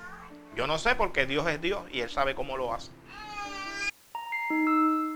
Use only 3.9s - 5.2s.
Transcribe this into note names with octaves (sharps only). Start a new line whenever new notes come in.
A#5
C7
D#4
E6